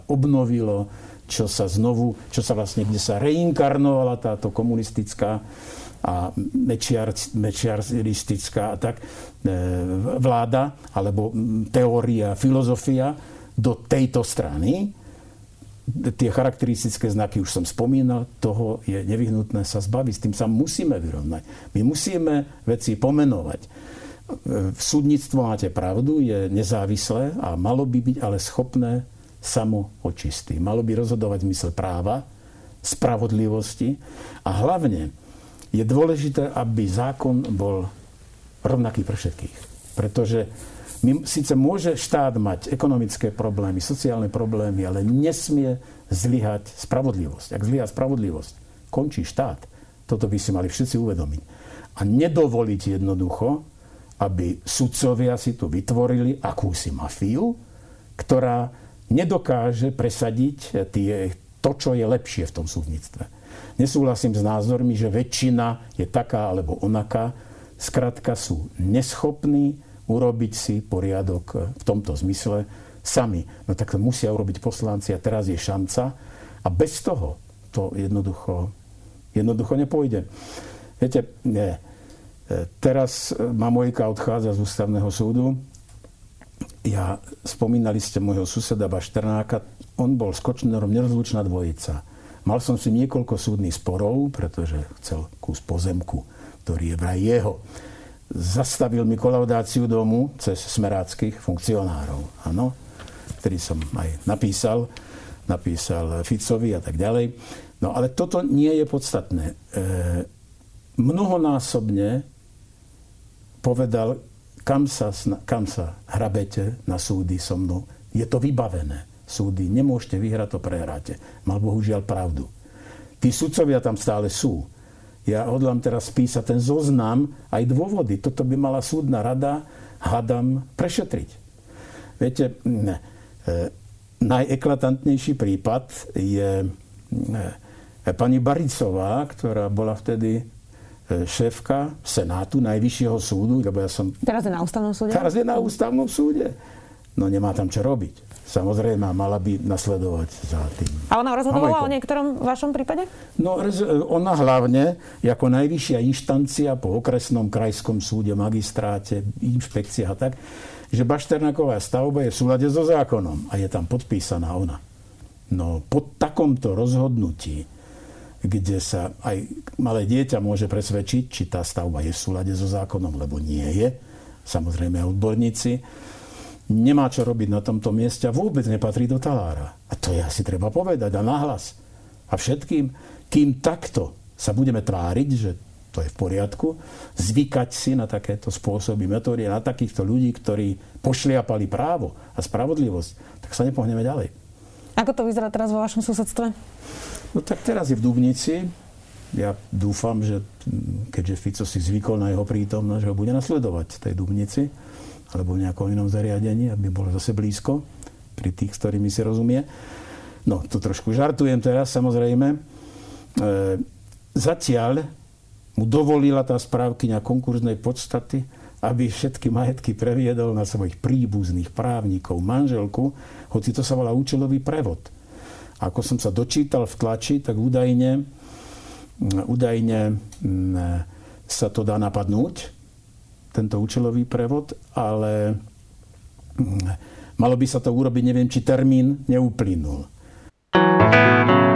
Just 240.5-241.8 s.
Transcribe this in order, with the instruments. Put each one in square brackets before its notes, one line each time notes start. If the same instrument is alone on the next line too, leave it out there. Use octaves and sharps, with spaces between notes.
[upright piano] E3 [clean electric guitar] F#3
[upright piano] A2
[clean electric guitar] B3 E4
[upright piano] B2
[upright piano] C#3 [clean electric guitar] F#3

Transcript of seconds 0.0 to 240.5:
obnovilo, čo sa znovu, čo sa vlastne, kde sa reinkarnovala táto komunistická a mečiar, mečiaristická tak, e, vláda, alebo teória, filozofia do tejto strany tie charakteristické znaky už som spomínal, toho je nevyhnutné sa zbaviť. S tým sa musíme vyrovnať. My musíme veci pomenovať. V súdnictvo máte pravdu, je nezávislé a malo by byť ale schopné samo očistý. Malo by rozhodovať mysle práva, spravodlivosti a hlavne je dôležité, aby zákon bol rovnaký pre všetkých. Pretože my, síce môže štát mať ekonomické problémy, sociálne problémy, ale nesmie zlyhať spravodlivosť. Ak zlyha spravodlivosť, končí štát. Toto by si mali všetci uvedomiť. A nedovoliť jednoducho, aby sudcovia si tu vytvorili akúsi mafiu, ktorá nedokáže presadiť tie, to, čo je lepšie v tom súdnictve. Nesúhlasím s názormi, že väčšina je taká alebo onaká. Skrátka sú neschopní, urobiť si poriadok v tomto zmysle sami. No tak to musia urobiť poslanci a teraz je šanca a bez toho to jednoducho, jednoducho nepôjde. Viete, nie. Teraz ma Mojka odchádza z ústavného súdu. Ja, spomínali ste môjho suseda Bašternáka, on bol s Kočnerom nerozlučná dvojica. Mal som si niekoľko súdnych sporov, pretože chcel kus pozemku, ktorý je vraj jeho zastavil mi kolaudáciu domu cez smeráckých funkcionárov. Áno, ktorý som aj napísal, napísal Ficovi a tak ďalej. No ale toto nie je podstatné. E, mnohonásobne povedal, kam sa, kam sa hrabete na súdy so mnou. Je to vybavené. Súdy nemôžete vyhrať, to prehráte. Mal bohužiaľ pravdu. Tí sudcovia tam stále sú ja hodlám teraz písať ten zoznam, aj dôvody. Toto by mala súdna rada, hadam, prešetriť. Viete, ne, e, najeklatantnejší prípad je e, pani Baricová, ktorá bola vtedy e, šéfka Senátu Najvyššieho súdu, lebo ja som... Teraz je na ústavnom súde? Teraz je na ústavnom súde. No nemá tam čo robiť. Samozrejme, mala by nasledovať za tým. A ona rozhodovala o niektorom vašom prípade? No, ona hlavne, ako najvyššia inštancia po okresnom krajskom súde, magistráte, inšpekcia a tak, že Bašternaková stavba je v súlade so zákonom a je tam podpísaná ona. No, po takomto rozhodnutí, kde sa aj malé dieťa môže presvedčiť, či tá stavba je v súlade so zákonom, lebo nie je, samozrejme odborníci, nemá čo robiť na tomto mieste a vôbec nepatrí do talára. A to je asi treba povedať a nahlas. A všetkým, kým takto sa budeme tváriť, že to je v poriadku, zvykať si na takéto spôsoby, metódy, na takýchto ľudí, ktorí pošliapali právo a spravodlivosť, tak sa nepohneme ďalej. Ako to vyzerá teraz vo vašom susedstve? No tak teraz je v Dubnici. Ja dúfam, že keďže Fico si zvykol na jeho prítomnosť, že ho bude nasledovať v tej Dubnici alebo v nejakom inom zariadení, aby bol zase blízko pri tých, s ktorými si rozumie. No, tu trošku žartujem teraz, samozrejme. E, zatiaľ mu dovolila tá správkyňa konkurznej podstaty, aby všetky majetky previedol na svojich príbuzných právnikov, manželku, hoci to sa volá účelový prevod. Ako som sa dočítal v tlači, tak údajne, údajne sa to dá napadnúť, tento účelový prevod, ale malo by sa to urobiť, neviem, či termín neuplynul.